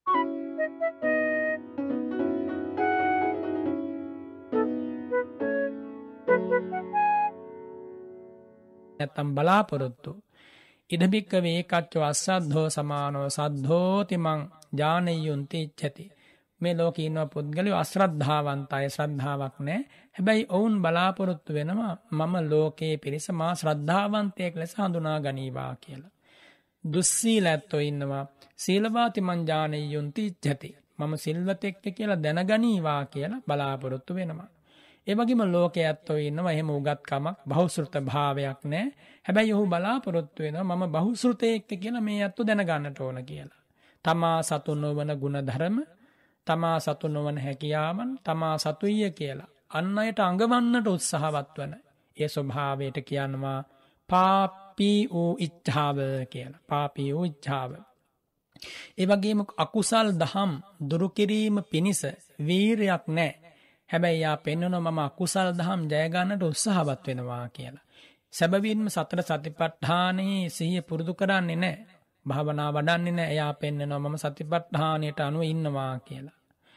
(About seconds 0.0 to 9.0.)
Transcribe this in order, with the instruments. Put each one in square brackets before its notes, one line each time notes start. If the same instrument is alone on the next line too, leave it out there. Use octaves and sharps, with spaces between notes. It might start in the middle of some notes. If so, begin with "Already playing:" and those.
[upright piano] F#4 [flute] C#6
[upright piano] C#4 E4 [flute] B5
[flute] D#5
E5
[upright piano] B3 D#4 [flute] D#5
[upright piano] C#4
B3 D#4
F#4
C#4 E4
D#4 F#4
[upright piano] E4 G#4 [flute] F#5
[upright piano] D#4 F#4
E4 G#4
E4
D#4 F#4
D#4
C#4 E4
[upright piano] B3 D#4 [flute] A4
[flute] B4
[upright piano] A3 C#4 [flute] C#5
[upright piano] F#3 A3 [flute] B4
[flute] B4
F#5
G#5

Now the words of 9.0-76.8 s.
ඇත්තම් බලාපොරොත්තු. ඉදභික්කවේ ඒකච්චෝ අස්සද්ධෝ සමානෝ සද්ධෝතිමං ජානයුන්ති ඉච්චති. මේ ලෝක ඉන්නවා පුද්ගලයෝ අශ්‍රද්ධාවන්තය ශ්‍රද්ධාවක් නෑ හැබැයි ඔවුන් බලාපොරොත්තු වෙනවා මම ලෝකයේ පිරිස මා ශ්‍රද්ධාවන්තයෙක් ලෙස හඳුනා ගනීවා කියලා. දුස්සීල ඇත්තෝ ඉන්නවා සීලවාති මංජානයුන්ති ඉච්චති. මම සිල්වතෙක්ක කියලා දැනගනීවා කියලා බලාපොරොත්තු වෙනවා. ඒවගේම ලෝක ඇත්තෝ ඉන්නවා එහෙම උගත්කමක් බහුසෘත භාවයක් නෑ හැබැයි ඔහු බලාපොරොත්තු වෙනවා මම බහුසෘතයෙක්ක කියලා මේ ඇත්තු දැනගන්නට ඕන කියලා. තමා සතු නොවන ගුණධර්ම තමා සතු නොවන හැකියාවන් තමා සතුයිය කියලා. අන්න අයට අඟවන්නට උත්සාහවත් වන. ඒ ස්වභාවයට කියන්නවා පාපී වූ ඉච්ඡාව කියලා. පාපී වූ ඉච්ඡාව. ඒවගේම අකුසල් දහම් දුරුකිරීම පිණිස වීරයක් නෑ. හැබැයි යා පෙන්වන මම අකුසල් දහම් ජයගන්නට උත්සාහවත් වෙනවා කියලා. සැබවින්ම සතර සතිපට්ඨානයේ සිහිය පුරුදු කරන්නේ නෑ. භාවනා වඩන්නේ නෑ එයා පෙන්න්නනවා මම සතිපට්ඨානයට අනුව ඉන්නවා කියලා.